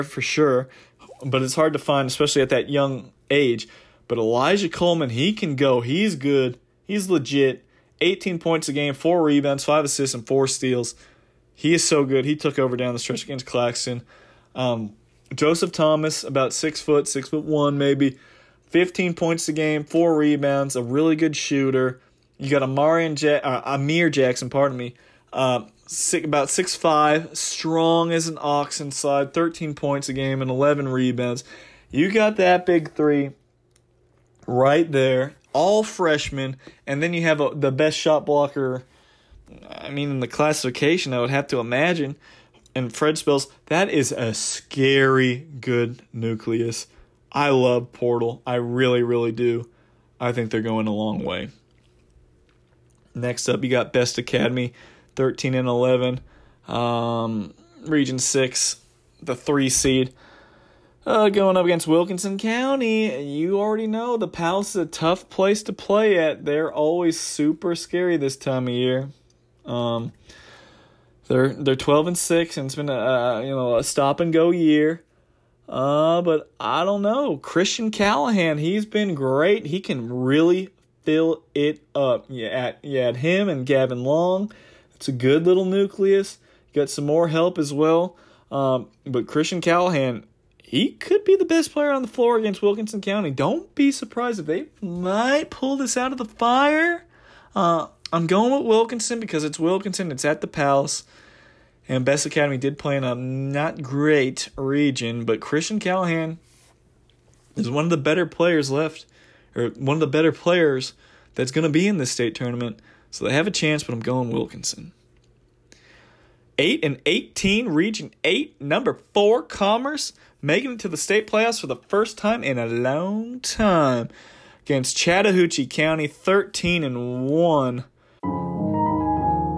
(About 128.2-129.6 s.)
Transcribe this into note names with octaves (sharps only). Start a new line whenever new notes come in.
F2 C#3 F3 B5
G#2 D#3
A#5
D#2 D#3 B5
G#5
D#2 C#3 F3 G#5